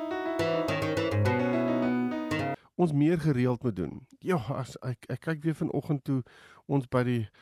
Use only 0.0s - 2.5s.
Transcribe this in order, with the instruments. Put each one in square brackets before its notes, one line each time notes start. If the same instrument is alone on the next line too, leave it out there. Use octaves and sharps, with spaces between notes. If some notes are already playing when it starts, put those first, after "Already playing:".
Already playing: [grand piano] D#4 E4
F#4
E4
[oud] E3 [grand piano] E4
[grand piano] D#4
[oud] D#3 [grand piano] C#4
[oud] D#3
E3
G#2
[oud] B2 [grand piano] B3
[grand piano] C#4
E4
D#4
B3
D#4
[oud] D#3
C#3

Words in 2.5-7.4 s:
ons meer gereeld moet doen. Ja, as ek ek kyk weer vanoggend toe ons by die